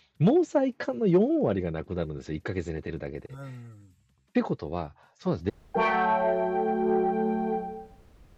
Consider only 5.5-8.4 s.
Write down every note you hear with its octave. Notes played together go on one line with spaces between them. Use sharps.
F#3 A3 G5